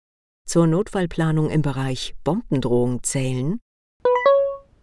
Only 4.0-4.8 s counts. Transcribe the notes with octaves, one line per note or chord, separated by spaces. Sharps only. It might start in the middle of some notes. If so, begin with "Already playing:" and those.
B4
B5
C#5